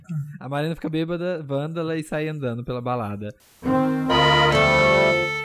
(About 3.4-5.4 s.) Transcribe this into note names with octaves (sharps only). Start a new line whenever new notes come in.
D#3 C4
D2 F4 A#4 D#5 B5
E2 F3 G3 A3 A4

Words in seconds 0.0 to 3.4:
A Marina fica bêbada, vândala e sai andando pela balada.